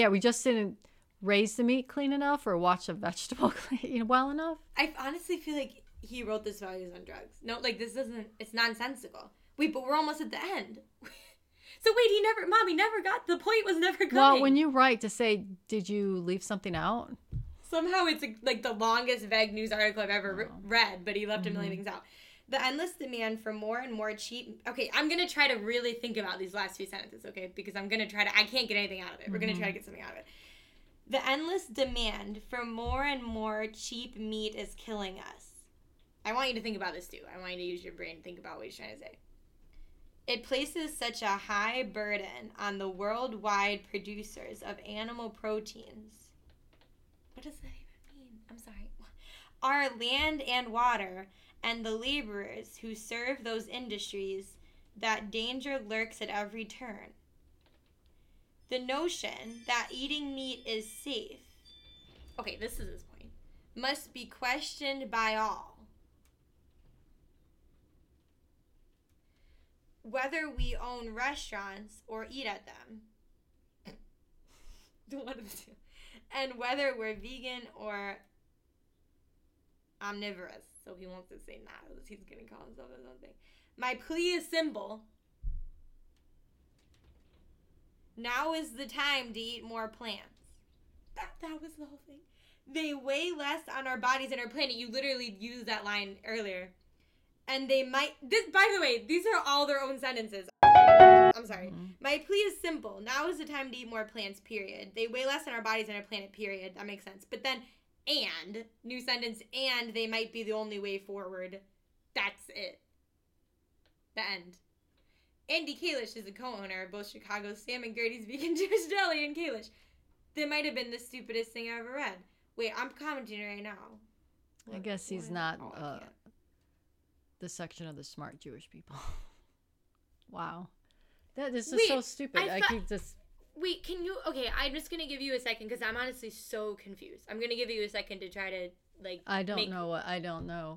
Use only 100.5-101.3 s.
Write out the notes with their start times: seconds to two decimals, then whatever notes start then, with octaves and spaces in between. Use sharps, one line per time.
100.63 G#5
100.75 F#5
100.88 E5
101.00 F#4 F#5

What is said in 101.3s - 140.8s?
I'm sorry. Mm-hmm. My plea is simple. Now is the time to eat more plants, period. They weigh less on our bodies and our planet, period. That makes sense. But then and new sentence and they might be the only way forward. That's it. The end. Andy Kalish is the co-owner of both Chicago's Sam and Gertie's Vegan Jewish Deli and Kalish. That might have been the stupidest thing I ever read. Wait, I'm commenting right now. I guess he's not oh, uh, the section of the smart Jewish people. wow, that this is Wait, so stupid. I, thought, I keep just. Wait, can you? Okay, I'm just gonna give you a second because I'm honestly so confused. I'm gonna give you a second to try to like. I don't make, know what I don't know.